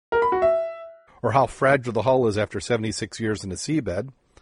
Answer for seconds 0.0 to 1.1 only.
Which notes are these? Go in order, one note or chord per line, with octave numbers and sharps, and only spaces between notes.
A#4
B5
F#4
E5